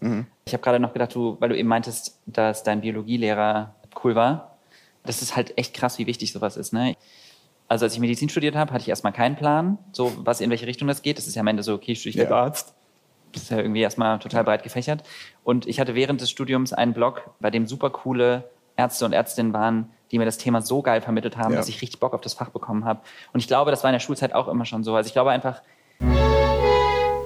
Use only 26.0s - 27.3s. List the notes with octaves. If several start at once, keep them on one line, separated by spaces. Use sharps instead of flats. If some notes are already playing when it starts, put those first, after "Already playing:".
Already playing: C#2 B2
A4 C#5
G#4 B4